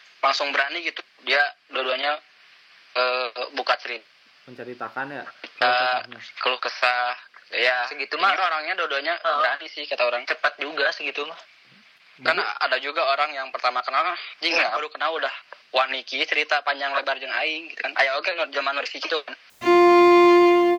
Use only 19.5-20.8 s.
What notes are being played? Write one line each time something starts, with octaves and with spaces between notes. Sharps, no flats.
F4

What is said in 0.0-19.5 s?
langsung berani gitu dia dua-duanya eh, buka cerita menceritakan ya keluh kesahnya. keluh kesah ya Segitu ini mah. orangnya dua-duanya Oh. berani sih kata orang cepat juga segitu mah kan ada juga orang yang pertama kenal ah, jing Iya. baru kenal udah waniki cerita panjang lebar jeung aing gitu kan. Aya oke zaman nu gitu kan.